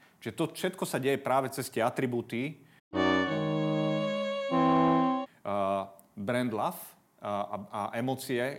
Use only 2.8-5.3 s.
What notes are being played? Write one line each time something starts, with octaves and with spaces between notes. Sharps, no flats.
F#2 D#4 F#4 D5
D#3 G#3 C#5
E3 C4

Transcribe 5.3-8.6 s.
uh, brand love a, a emócie,